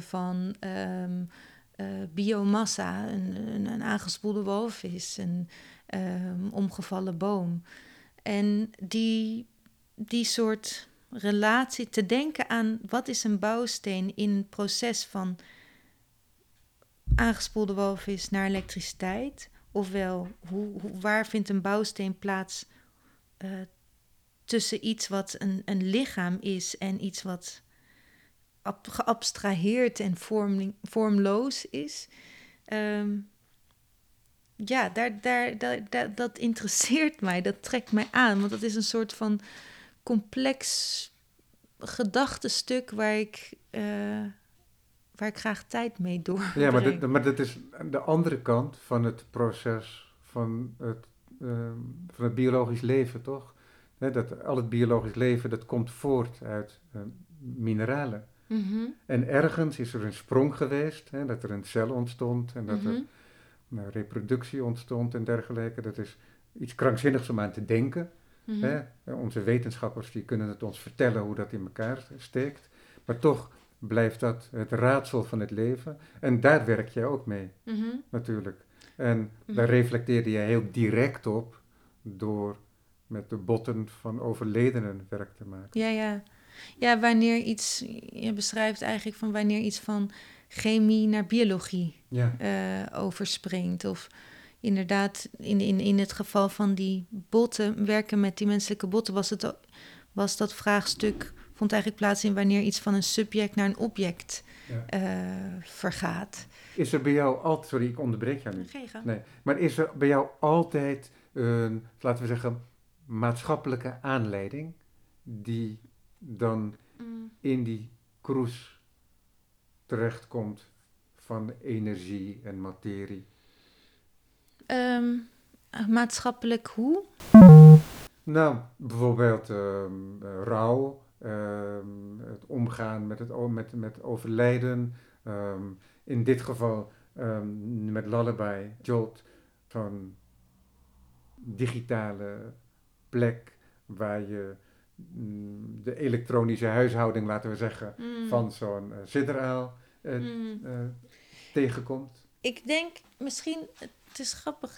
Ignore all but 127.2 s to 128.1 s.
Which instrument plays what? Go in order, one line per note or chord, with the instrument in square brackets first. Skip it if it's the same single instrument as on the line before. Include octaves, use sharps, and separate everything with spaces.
[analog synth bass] A3
F#3
D#3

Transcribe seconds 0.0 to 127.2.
van ehm, eh, biomassa, een aangespoelde walvis, een ehm, omgevallen boom. En die, die soort relatie, te denken aan wat is een bouwsteen in het proces van aangespoelde walvis naar elektriciteit? Ofwel, hoe, hoe, waar vindt een bouwsteen plaats uh, tussen iets wat een, een lichaam is en iets wat ab, geabstraheerd en vorm, vormloos is? Um, ja, daar, daar, daar, daar, dat interesseert mij, dat trekt mij aan, want dat is een soort van complex gedachtenstuk waar ik, uh, waar ik graag tijd mee door. Ja, maar, dit, maar dat is de andere kant van het proces van het, uh, van het biologisch leven, toch? dat al het biologisch leven dat komt voort uit uh, mineralen. Mm -hmm. En ergens is er een sprong geweest, hè, dat er een cel ontstond en dat mm -hmm. er nou, reproductie ontstond en dergelijke. Dat is iets krankzinnigs om aan te denken. Mm -hmm. hè? Onze wetenschappers die kunnen het ons vertellen hoe dat in elkaar steekt. Maar toch blijft dat het raadsel van het leven. En daar werk jij ook mee, mm -hmm. natuurlijk. En mm -hmm. daar reflecteerde jij heel direct op door met de botten van overledenen werk te maken. Ja, ja. Ja, wanneer iets, je beschrijft eigenlijk van wanneer iets van chemie naar biologie ja. uh, overspringt. Of inderdaad, in, in, in het geval van die botten, werken met die menselijke botten, was, het, was dat vraagstuk, vond eigenlijk plaats in wanneer iets van een subject naar een object ja. uh, vergaat. Is er bij jou altijd, sorry, ik onderbreek jou nu. Nee, maar is er bij jou altijd een, laten we zeggen, maatschappelijke aanleiding die dan mm. in die cruise terechtkomt van energie en materie? Um, maatschappelijk hoe?